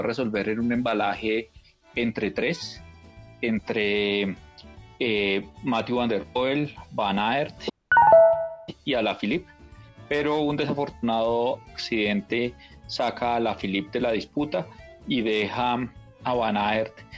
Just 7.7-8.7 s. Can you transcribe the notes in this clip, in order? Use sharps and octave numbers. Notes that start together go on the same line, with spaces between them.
F#6
A#5
G#5
A5
E5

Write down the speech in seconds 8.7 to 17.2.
y Alaphilippe, pero un desafortunado accidente saca a la Philippe de la disputa y deja a Van Aert